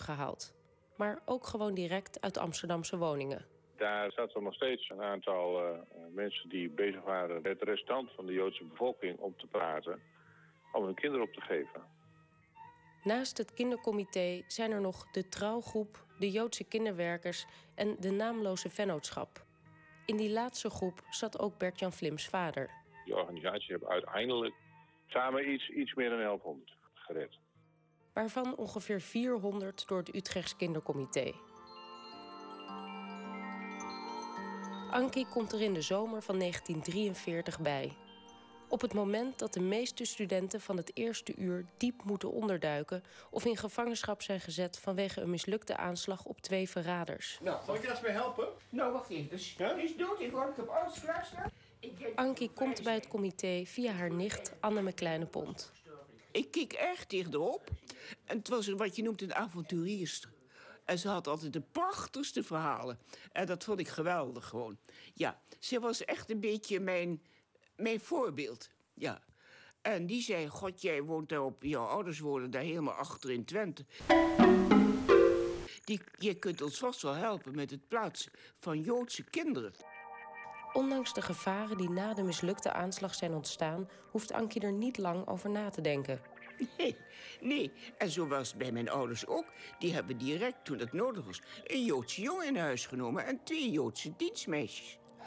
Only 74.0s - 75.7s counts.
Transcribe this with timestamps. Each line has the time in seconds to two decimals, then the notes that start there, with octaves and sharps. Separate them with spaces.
74.09 D4 E4 D5 E5 F#5 B5
74.39 G3 A#3 B3 C#4 E4 F#4
74.71 G#3 C4 C#4 G#4 A4
75.09 F4 G4 A#4 C5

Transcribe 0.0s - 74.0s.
gehaald, maar ook gewoon direct uit Amsterdamse woningen. Daar zaten nog steeds een aantal uh, mensen die bezig waren het restant van de Joodse bevolking op te praten, om hun kinderen op te geven. Naast het kindercomité zijn er nog de trouwgroep, de Joodse kinderwerkers en de naamloze vennootschap. In die laatste groep zat ook Bert-Jan Vlims vader. Die organisatie heeft uiteindelijk samen iets, iets meer dan 1100 gered. Waarvan ongeveer 400 door het Utrechts Kindercomité. Ankie komt er in de zomer van 1943 bij. Op het moment dat de meeste studenten van het eerste uur diep moeten onderduiken of in gevangenschap zijn gezet vanwege een mislukte aanslag op twee verraders. Nou, zal ik je eens mee helpen? Nou, wacht even. Dus, ja? is dood. Ik ik op alles klaar Ankie komt bij het comité via haar nicht Anne Kleine Pont. Ik keek erg dichterop. En het was wat je noemt een avonturierster. En ze had altijd de prachtigste verhalen. En dat vond ik geweldig gewoon. Ja, ze was echt een beetje mijn mijn voorbeeld, ja. En die zei, god, jij woont daar op... jouw ouders wonen daar helemaal achter in Twente.